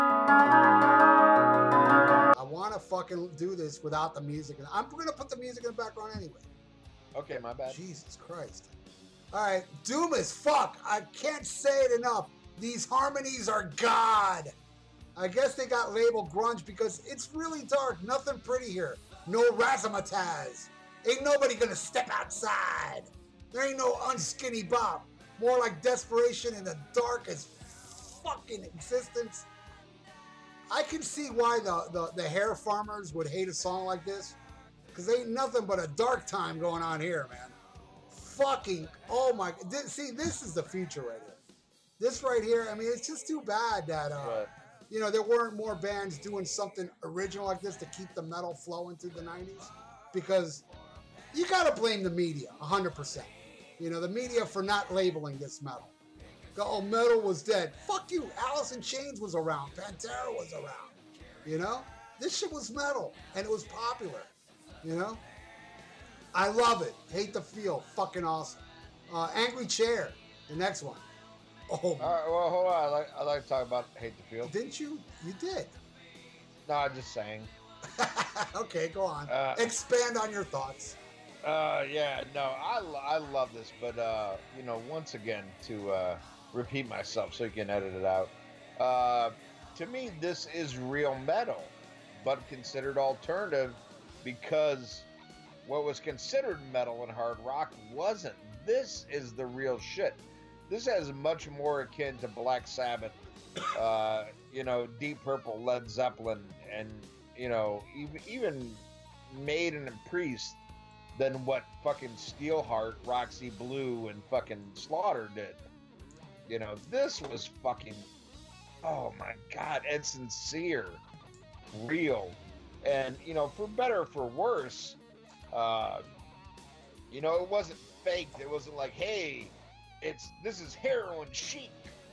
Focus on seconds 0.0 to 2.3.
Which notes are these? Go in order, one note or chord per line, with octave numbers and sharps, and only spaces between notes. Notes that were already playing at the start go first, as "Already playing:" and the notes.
Already playing: B3 C#4
A3
G#3 C#4
C#4
B2
D#4
G#3 B3
G#3 C#4
G#3 D#4
G#3
B2
B2
C#3 B3
C#3 C#4 D#4
A3 C#4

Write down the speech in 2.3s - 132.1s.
I want to fucking do this without the music. I'm gonna put the music in the background anyway. Okay, my bad. Jesus Christ. All right, Doom as fuck. I can't say it enough. These harmonies are God. I guess they got labeled grunge because it's really dark. Nothing pretty here. No razzmatazz. Ain't nobody gonna step outside. There ain't no unskinny bop. More like desperation in the darkest fucking existence. I can see why the, the, the hair farmers would hate a song like this. Because ain't nothing but a dark time going on here, man. Fucking, oh my, this, see, this is the future right here. This right here, I mean, it's just too bad that, uh, right. you know, there weren't more bands doing something original like this to keep the metal flowing through the 90s. because you got to blame the media 100%. You know, the media for not labeling this metal. The old metal was dead. Fuck you. Alice in Chains was around. Pantera was around. You know? This shit was metal and it was popular. You know? I love it. Hate the feel. Fucking awesome. Uh, Angry Chair, the next one. Oh, All right, well, hold on. I like, I like to talk about Hate the Feel. didn't you? You did. No, I'm just saying. okay, go on. Uh, Expand on your thoughts. Uh, yeah, no, I, I love this, but uh, you know, once again, to uh, repeat myself so you can edit it out. Uh, to me, this is real metal, but considered alternative because what was considered metal and hard rock wasn't. This is the real shit. This has much more akin to Black Sabbath, uh, you know, Deep Purple, Led Zeppelin, and you know, even even Maiden and Priest than what fucking Steelheart, Roxy Blue, and fucking Slaughter did. You know, this was fucking, oh my god, and sincere, real, and you know, for better or for worse, uh, you know, it wasn't faked. It wasn't like, hey, it's this is heroin chic.